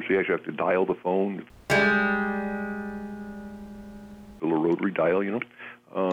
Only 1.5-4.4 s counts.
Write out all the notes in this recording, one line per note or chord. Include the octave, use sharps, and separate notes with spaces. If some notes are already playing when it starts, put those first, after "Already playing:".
G3 G#3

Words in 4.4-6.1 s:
a little rotary dial, you know. Um,